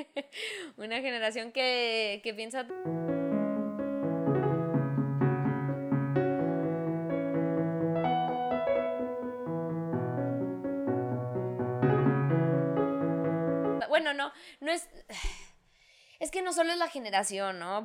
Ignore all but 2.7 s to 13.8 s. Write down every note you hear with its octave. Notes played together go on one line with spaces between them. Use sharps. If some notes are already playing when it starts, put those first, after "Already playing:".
Already playing: F#4
E3
C#4
G#3
G#3
C#4
E3
C#3 G#4
F#4
G#4
E3
C#3
C#3
C#3 F#4
C#3
C#4
C#3
C#4 F#4
E3
E3
E3
C#4 C#5
E3
E3
E3
E5
B3 F#5
B3 F#5
B3 E5
C#5
B3 E5
B3
B3
E3
E3
B2
C#4
F#3
C#4
B2 F#4
B2
F#3
B2
C#3 F#4
G#4
F#4
C#3
E3
C#4
C#4 G#4
E3
E3
C#4
G#4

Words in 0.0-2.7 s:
una generación que, que piensa...